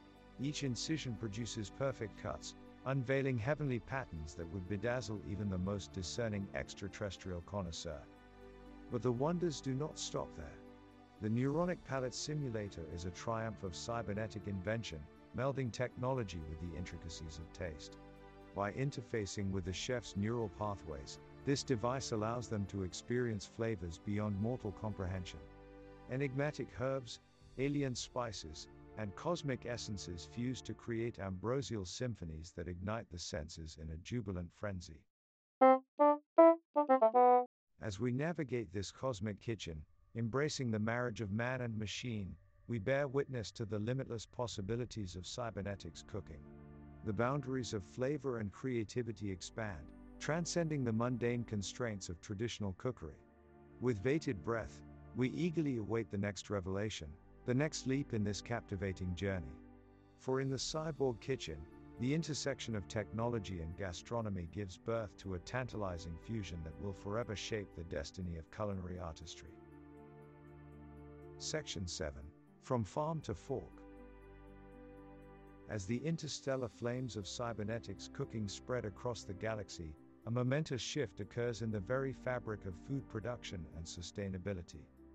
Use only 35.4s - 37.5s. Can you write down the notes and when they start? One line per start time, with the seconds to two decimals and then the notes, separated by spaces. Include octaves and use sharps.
35.61 C4
36.00 D4
36.38 E4
36.76 D4
36.89 C4
37.01 A3
37.15 B3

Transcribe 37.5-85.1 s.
As we navigate this cosmic kitchen, embracing the marriage of man and machine, we bear witness to the limitless possibilities of cybernetics cooking the boundaries of flavor and creativity expand, transcending the mundane constraints of traditional cookery. With bated breath, we eagerly await the next revelation, the next leap in this captivating journey. For in the cyborg kitchen, the intersection of technology and gastronomy gives birth to a tantalizing fusion that will forever shape the destiny of culinary artistry. Section 7 From Farm to Fork as the interstellar flames of cybernetics cooking spread across the galaxy, a momentous shift occurs in the very fabric of food production and sustainability.